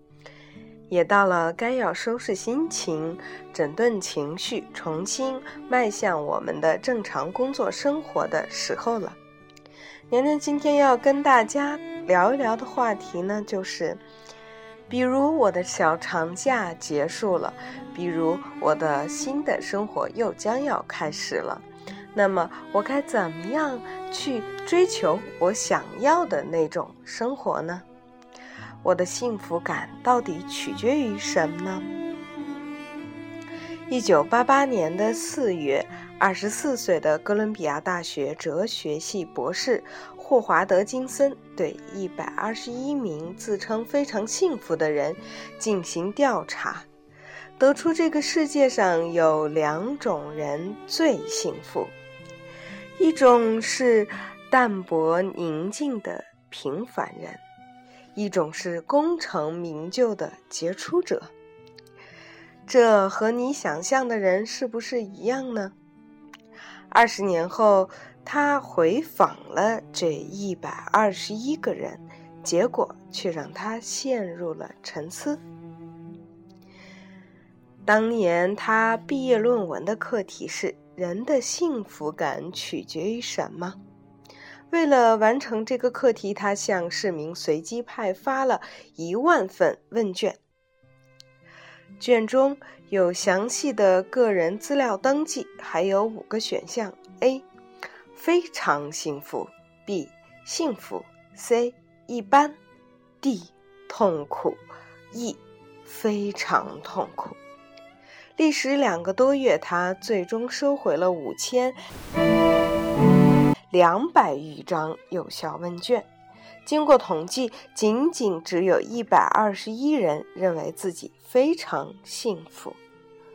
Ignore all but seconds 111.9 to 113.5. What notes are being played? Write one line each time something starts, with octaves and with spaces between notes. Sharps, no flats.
E3 A3 E4 D5
D3 F#3 B3 D4 A4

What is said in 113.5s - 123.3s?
两百余张有效问卷。经过统计，仅仅只有一百二十一人认为自己非常幸福。